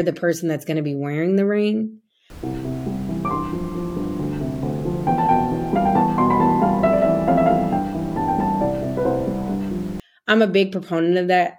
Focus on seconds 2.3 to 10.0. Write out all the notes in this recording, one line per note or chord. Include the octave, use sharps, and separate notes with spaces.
C2
C3
G3
E3
D6
G2 C6
F3
F3
G2
D2
C3
D2
F3
E2 G5
A5
B2 G5
E2
G3 F5
G5
E2 A5
B2 C6
B5
E2 A5
G3 F5
F2 E5
D5
E5
E3
F2 F5
E5
F5
G3
G2 G5
E3
G2 A5
G5
G3 A5
C2 D5
C3
B4
C2 C5
G3
G2
F3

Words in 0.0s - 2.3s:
the person that's going to be wearing the ring.